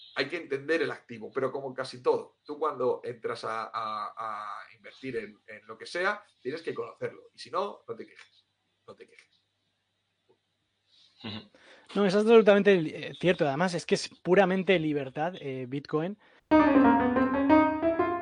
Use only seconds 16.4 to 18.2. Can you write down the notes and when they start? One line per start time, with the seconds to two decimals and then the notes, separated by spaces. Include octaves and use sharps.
16.51 D#4
16.59 D4
16.67 C#4
16.75 C4
16.84 A#3
17.00 B3
17.16 C4
17.34 C#4
17.50 D#4
17.82 E4
17.99 F4